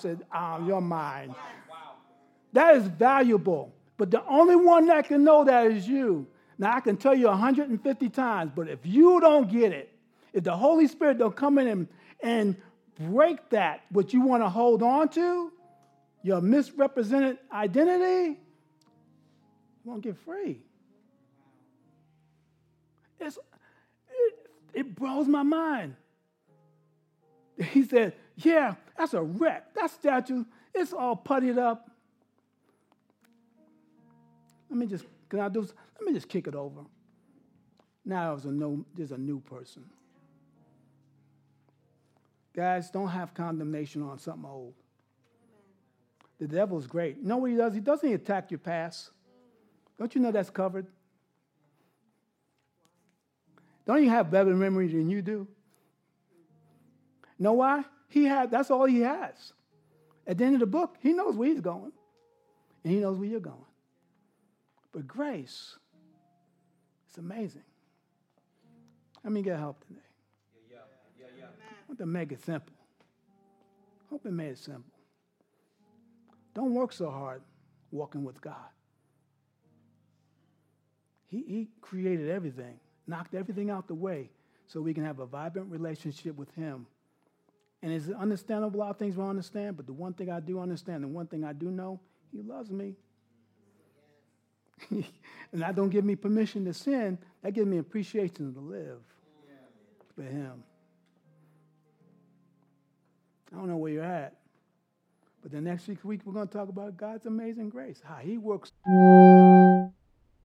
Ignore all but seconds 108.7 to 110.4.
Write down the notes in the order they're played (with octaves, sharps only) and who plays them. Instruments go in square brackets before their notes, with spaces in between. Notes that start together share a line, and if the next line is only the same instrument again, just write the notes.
[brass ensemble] F#3 G5